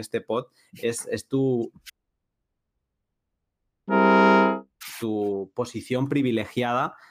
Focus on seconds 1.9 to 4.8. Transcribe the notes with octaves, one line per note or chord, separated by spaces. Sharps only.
G3 C4 E4 G#4 A#4